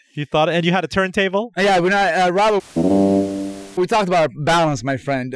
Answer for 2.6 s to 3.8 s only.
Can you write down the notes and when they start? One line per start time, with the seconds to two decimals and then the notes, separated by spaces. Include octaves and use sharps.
2.76 E2
2.83 F#2
2.90 G2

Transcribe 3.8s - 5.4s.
We talked about balance, my friend.